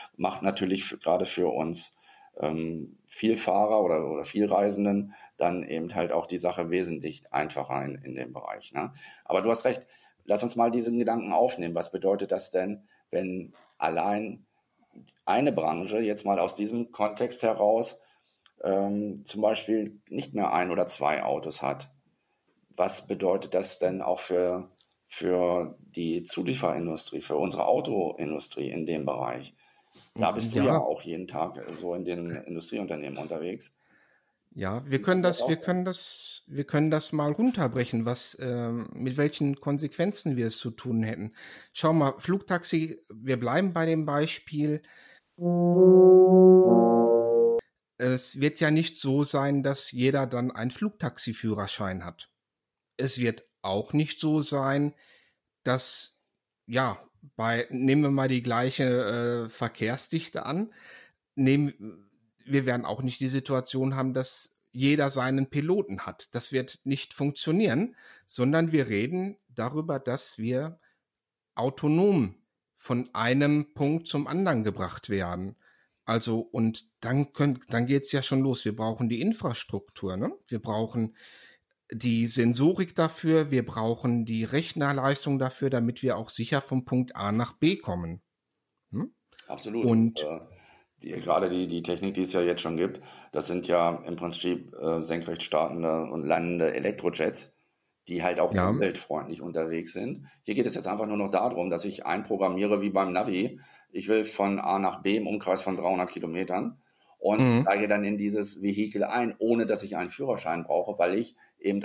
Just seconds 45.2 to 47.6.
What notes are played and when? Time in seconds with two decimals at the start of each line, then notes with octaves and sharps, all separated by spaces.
45.41 F3
45.75 F#3
46.29 F#3
46.65 A#2
47.10 A#4